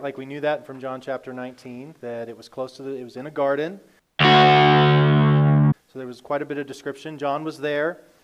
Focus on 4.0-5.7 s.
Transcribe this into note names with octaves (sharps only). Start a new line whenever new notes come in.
D2 F#4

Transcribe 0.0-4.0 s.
Like we knew that from John chapter 19, that it was close to the, it was in a garden.